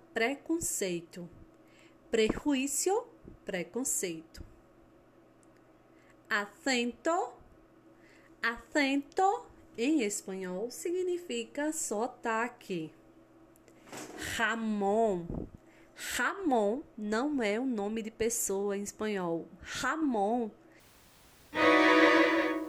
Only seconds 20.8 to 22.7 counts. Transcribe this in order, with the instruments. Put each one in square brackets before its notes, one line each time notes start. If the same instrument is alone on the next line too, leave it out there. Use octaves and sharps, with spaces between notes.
[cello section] D#4 E4 F#4 B4 C#5 D5